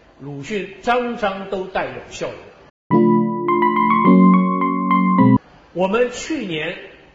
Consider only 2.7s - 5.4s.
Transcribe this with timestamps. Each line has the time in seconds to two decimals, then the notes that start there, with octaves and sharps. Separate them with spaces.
2.90 C#3 F3 A3 D4 F4 B5
3.48 C6
3.62 B5
3.76 C6
3.90 C#6
4.04 F#3 A#3 C#4 C6
4.34 C#6
4.61 C6
4.91 C6
5.18 B2 G#3 C4 B5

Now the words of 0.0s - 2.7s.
鲁迅张张都带有笑容。